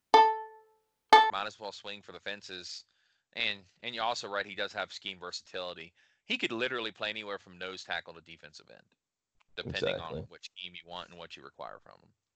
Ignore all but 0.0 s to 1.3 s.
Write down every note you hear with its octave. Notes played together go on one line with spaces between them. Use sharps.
A4
A4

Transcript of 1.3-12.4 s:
Might as well swing for the fences, and and you're also right. He does have scheme versatility. He could literally play anywhere from nose tackle to defensive end, depending exactly. on which scheme you want and what you require from him.